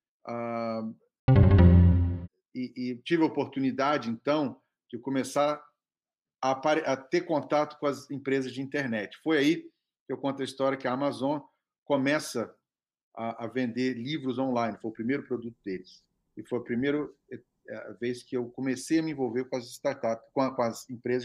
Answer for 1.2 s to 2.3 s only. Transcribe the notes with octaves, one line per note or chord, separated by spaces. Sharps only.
C3
G2
F#2
G2
F2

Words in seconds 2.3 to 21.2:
e, e tive a oportunidade, então, de começar a, a, ter contato com as empresas de internet. Foi aí que eu conto a história que a Amazon começa a, a vender livros online, foi o primeiro produto deles. E foi a primeira é, vez que eu comecei a me envolver com as startups, com, com as empresas